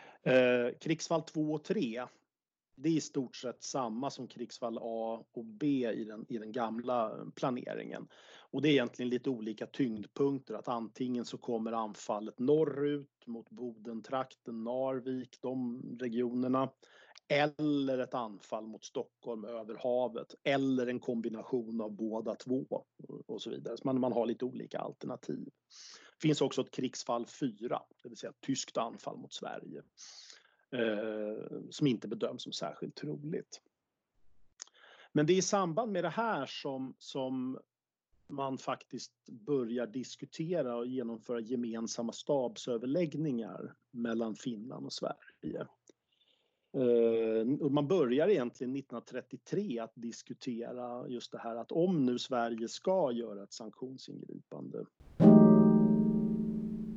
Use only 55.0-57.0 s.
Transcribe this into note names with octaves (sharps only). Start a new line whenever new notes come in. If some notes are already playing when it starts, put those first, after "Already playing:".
E3 F#3 G#3 A3 D#4 G4